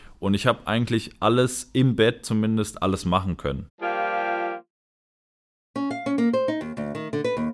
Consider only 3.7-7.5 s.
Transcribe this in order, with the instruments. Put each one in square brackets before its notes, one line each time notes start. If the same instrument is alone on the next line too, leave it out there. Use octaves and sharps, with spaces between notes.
[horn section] F3 G3 A#3 F4 G4
[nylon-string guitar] C#4
F5
C#4
A#3
C5
D#4
D#2
D2
D#3
D3
B4
D#2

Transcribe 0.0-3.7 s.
und ich habe eigentlich alles im Bett zumindest alles machen können.